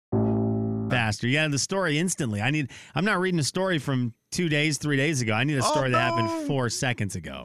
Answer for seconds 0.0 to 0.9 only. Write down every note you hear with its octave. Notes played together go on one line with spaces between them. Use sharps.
A1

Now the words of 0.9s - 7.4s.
faster. You got the story instantly. I need. I'm not reading a story from two days, three days ago. I need a story that no. happened four seconds ago.